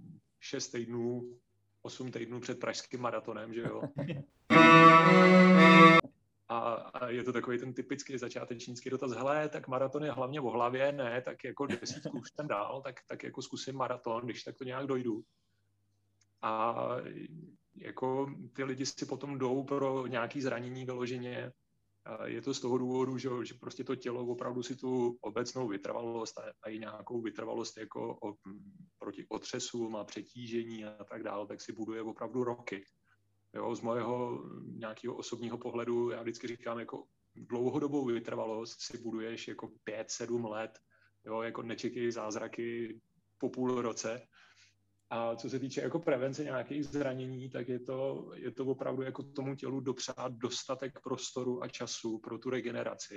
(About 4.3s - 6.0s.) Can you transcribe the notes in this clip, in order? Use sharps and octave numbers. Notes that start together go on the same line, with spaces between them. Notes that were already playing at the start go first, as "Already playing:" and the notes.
E3
F#3
E3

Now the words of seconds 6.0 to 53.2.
A, a je to takový ten typický začátečnický dotaz, hele, tak maraton je hlavně o hlavě, ne, tak jako desítku už jsem dál, tak, tak jako zkusím maraton, když tak to nějak dojdu. A jako ty lidi si potom jdou pro nějaké zranění vyloženě. Je to z toho důvodu, že, že prostě to tělo opravdu si tu obecnou vytrvalost a i nějakou vytrvalost jako o, proti otřesům a přetížení a tak dále, tak si buduje opravdu roky. Jo, z mojeho nějakého osobního pohledu já vždycky říkám, jako dlouhodobou vytrvalost si buduješ jako 5-7 let, jo, jako nečekej zázraky po půl roce, a co se týče jako prevence nějakých zranění, tak je to, je to opravdu jako tomu tělu dopřát dostatek prostoru a času pro tu regeneraci.